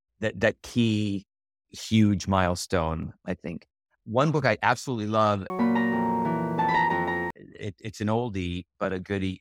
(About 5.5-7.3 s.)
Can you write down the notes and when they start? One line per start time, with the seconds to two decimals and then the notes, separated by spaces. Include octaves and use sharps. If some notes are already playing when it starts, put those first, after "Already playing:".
Already playing: F#3 C#6
5.59 A#2 B5
5.75 A#5
5.92 F2
6.25 E3
6.58 F2 A5
6.68 B5
6.74 A#5
6.90 F2 A#5
7.07 A#5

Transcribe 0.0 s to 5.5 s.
that that key huge milestone. I think one book I absolutely love.